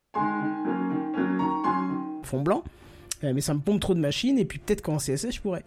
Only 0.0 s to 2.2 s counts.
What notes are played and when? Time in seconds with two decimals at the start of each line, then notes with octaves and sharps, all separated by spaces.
0.14 D#3 G#3 G#5 C6
0.40 D#3
0.65 F#3 A#3 C#4
0.90 D#3
1.14 F#3 A#3 C#4
1.39 D#3 A#5 C#6
1.64 F#3 C#4 G#5 C6
1.89 D#3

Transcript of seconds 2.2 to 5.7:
fond blanc. Euh, mais ça me pompe trop de machines, et puis peut-être qu'en CSS, je pourrais.